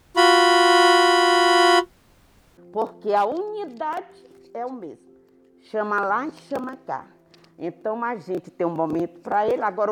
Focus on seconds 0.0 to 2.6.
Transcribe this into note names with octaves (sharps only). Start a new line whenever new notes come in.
F4 F#4 B5